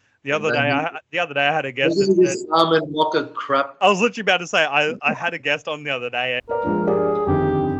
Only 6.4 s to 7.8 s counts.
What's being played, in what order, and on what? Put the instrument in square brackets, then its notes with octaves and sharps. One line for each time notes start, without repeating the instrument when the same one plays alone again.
[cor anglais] A#4 [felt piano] B4 D5
[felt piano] G2 F3 G#3
[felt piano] G4 D5 [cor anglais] G#4
[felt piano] G1 F2 D#3 [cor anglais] G4